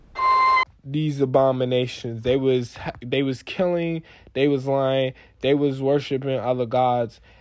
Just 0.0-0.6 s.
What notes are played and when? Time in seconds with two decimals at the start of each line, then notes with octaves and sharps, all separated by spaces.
0.19 C6